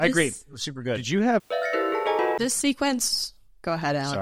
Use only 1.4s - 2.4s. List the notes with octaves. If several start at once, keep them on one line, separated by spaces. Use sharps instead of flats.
B4 D5 E5 F5
F6 A6 A#6 C#7
E4 G4 A#4 C5 E6
G#4 A#4 A5
G#4 A4 D#5 G#5 A#5
F4 F#4 B4 F#5 B5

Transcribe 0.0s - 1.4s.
I agree, This- it was super good. Did you have?